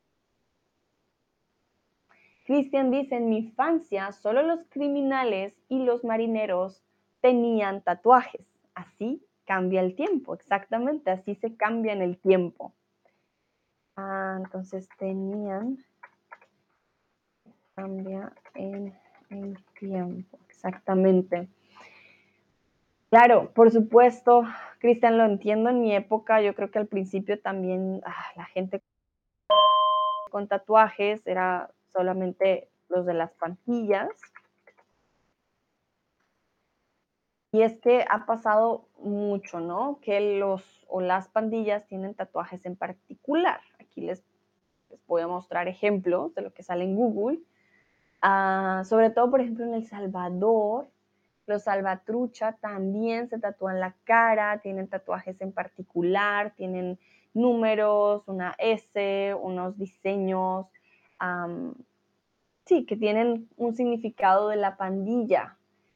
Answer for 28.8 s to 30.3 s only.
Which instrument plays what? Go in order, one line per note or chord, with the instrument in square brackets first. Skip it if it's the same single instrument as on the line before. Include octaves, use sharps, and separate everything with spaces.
[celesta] D#5 C6 G7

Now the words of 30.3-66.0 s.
con tatuajes era solamente los de las pandillas. Y es que ha pasado mucho, ¿no? Que los o las pandillas tienen tatuajes en particular. Aquí les, les voy a mostrar ejemplos de lo que sale en Google. Ah, sobre todo, por ejemplo, en El Salvador, los salvatrucha también se tatúan la cara, tienen tatuajes en particular, tienen números, una S, unos diseños, sí, que tienen un significado de la pandilla.